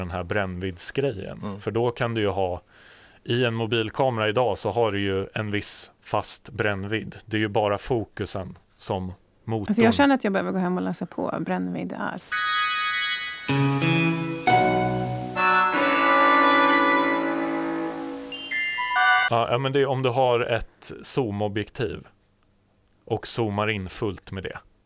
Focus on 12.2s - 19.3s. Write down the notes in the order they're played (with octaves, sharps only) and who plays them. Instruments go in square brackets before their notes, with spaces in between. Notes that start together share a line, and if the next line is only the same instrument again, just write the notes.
[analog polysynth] D#6 F#6 G#6 A#6 B6 C#7
[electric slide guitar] C#3
E3
[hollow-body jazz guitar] B1 F#5
[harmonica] F#3 D4 E6
[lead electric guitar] E3 C#4 [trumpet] D4 [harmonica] B4
[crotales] F7 G7
A6 B6 C7
[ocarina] B5
[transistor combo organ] F#5 [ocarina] D6 [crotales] G6 F#7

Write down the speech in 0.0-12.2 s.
den här brännviddsgrejen. Mm. För då kan du ju ha i en mobilkamera idag så har du ju en viss fast brännvidd. Det är ju bara fokusen som motorn. Alltså jag känner att jag behöver gå hem och läsa på brännvidd är.